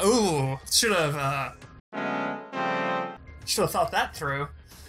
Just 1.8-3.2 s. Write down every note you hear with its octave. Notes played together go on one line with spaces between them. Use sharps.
D3 F#3 G#3 A3 B3 C#4
C#3 F3 G3 A3 C4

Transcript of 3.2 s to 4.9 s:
should have thought that through.